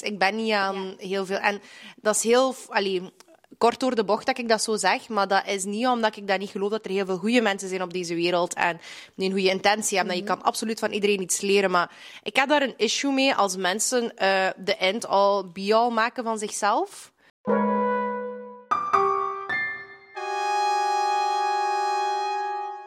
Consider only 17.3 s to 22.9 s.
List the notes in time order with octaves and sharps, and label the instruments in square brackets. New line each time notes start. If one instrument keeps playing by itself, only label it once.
[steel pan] G#3 A#4 C#5 [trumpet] B4
[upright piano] D6
G4 C#6 D6
A6 C7
[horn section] F#4 G4 D#5 G#5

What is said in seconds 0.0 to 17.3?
Ik ben niet aan heel veel. En dat is heel, allee, kort door de bocht dat ik dat zo zeg, maar dat is niet omdat ik dat niet geloof dat er heel veel goede mensen zijn op deze wereld en die een goede intentie hebben. Dat Je kan absoluut van iedereen iets leren, maar ik heb daar een issue mee als mensen eh, de end-all, be-all maken van zichzelf.